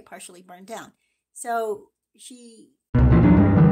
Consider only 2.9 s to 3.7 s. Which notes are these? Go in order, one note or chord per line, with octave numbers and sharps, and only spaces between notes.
C2 B2
C2 A#2 E3 F3
E2 F#3 D4
G2 G3 G#3
D3 E3